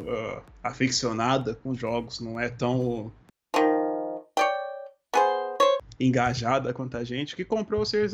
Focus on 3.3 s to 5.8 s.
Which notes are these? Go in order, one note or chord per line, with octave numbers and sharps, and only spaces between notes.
D#3 F3
C#5 D5 G5
B3 G#4 C5
C5 C#5